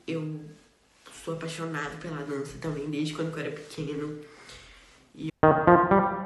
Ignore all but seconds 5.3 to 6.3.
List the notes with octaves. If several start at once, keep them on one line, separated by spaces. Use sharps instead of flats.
D#3
F3
G3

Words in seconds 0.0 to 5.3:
eu sou apaixonada pela dança também, desde quando eu era pequeno. E